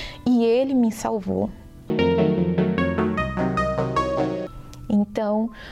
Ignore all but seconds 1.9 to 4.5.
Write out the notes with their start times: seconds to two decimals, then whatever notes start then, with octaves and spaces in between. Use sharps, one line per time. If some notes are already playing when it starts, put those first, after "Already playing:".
Already playing: D#3 F#3 A3
1.98 F2 A#4
2.18 D#3 F#3 A3
2.38 F2
2.58 D#3 F#3 A3
2.77 F2 C#5
2.98 D#3 F#3 A3
3.17 C2 D#5
3.37 C3 D#3 F#3
3.57 C2 D#5
3.77 C3 D#3 F#3
3.96 C2 C#5
4.17 C3 D#3 F#3